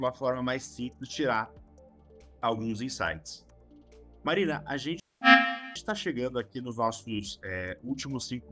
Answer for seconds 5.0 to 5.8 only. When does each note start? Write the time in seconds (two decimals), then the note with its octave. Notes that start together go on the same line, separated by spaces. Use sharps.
5.24 A#3 C4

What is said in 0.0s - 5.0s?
uma forma mais simples tirar alguns insights. Marina, a gente